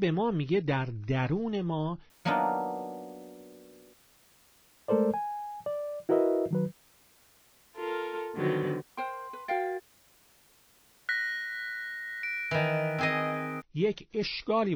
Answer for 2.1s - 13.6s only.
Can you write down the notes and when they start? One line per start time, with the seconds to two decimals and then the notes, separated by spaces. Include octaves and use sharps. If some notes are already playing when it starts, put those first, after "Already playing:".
2.25 F#3 A#3 B3 D4 D#4 F4
4.88 G#3 A3 A4 A#4 C5 D5
5.14 G#5
5.66 D5
6.09 E4 F#4 A#4 B4 D#5 E5
6.51 D#3 F#3 B4
7.76 F4 A4 A#4
8.34 D3 D#3 F3 F#3 B3
8.97 A#4 C5 G5 C6
9.33 B4
9.48 F#4 A#4 F5 G5 A6
11.09 F#6 A#6 B6
12.23 D7
12.51 D#3 E3
12.98 C4 G#4 D#5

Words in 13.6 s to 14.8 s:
یک اشکالی